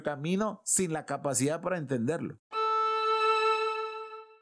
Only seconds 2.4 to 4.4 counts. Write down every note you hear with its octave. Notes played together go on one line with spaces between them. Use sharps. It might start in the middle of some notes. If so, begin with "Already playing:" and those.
A4 E6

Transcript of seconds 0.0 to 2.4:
camino sin la capacidad para entenderlo.